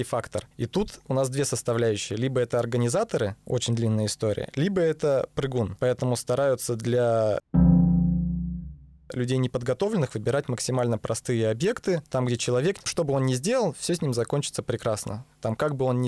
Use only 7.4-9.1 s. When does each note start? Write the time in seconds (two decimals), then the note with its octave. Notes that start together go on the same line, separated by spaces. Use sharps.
7.54 C2 D3 F3 C4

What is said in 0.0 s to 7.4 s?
фактор. И тут у нас две составляющие. Либо это организаторы, очень длинная история, либо это прыгун. Поэтому стараются для